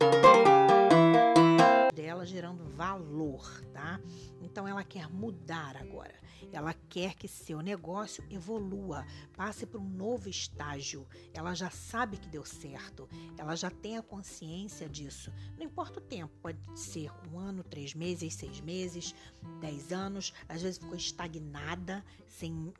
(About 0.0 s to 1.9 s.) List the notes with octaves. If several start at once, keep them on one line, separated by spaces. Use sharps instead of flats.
C#3 A#4
A#4
G3 A#3 C5
A#4
C#3 G4
G3 A#3
E3 E4
A#3
E3 E4
A#3 C4